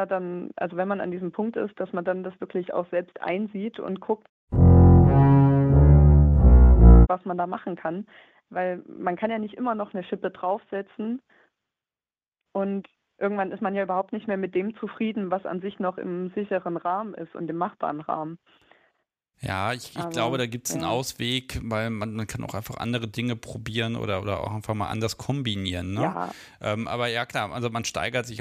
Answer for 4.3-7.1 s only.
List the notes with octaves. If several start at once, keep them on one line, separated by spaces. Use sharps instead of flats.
F1
C#3
D2
B1
A#1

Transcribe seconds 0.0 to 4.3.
er dann, also wenn man an diesem Punkt ist, dass man dann das wirklich auch selbst einsieht und guckt,